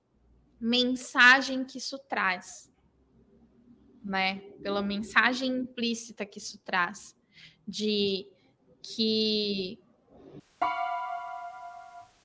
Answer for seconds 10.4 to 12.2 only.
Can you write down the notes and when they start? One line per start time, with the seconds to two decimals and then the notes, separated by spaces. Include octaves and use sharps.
10.62 F5 F#5 B5 C#6 D6 C#7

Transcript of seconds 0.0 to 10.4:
mensagem que isso traz, né? Pela mensagem implícita que isso traz, de que